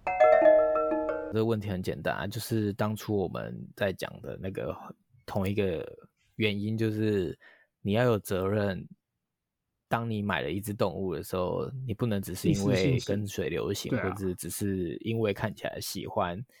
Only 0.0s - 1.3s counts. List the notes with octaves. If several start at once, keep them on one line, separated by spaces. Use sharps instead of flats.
C#5 F#5 A#5
A#4 D#5 F#5
C#5 E5
D#4 D#5
A#4
A#4
D#4
B4 C#5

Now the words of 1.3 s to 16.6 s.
这个问题很简单啊，就是当初我们在讲的那个同一个原因，就是你要有责任。当你买了一只动物的时候，你不能只是因为跟随流行，或者只是因为看起来喜欢